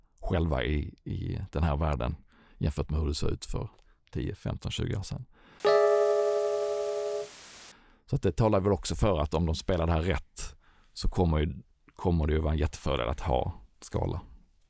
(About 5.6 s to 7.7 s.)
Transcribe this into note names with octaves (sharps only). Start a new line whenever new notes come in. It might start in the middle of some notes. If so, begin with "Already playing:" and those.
G#4 D5 E5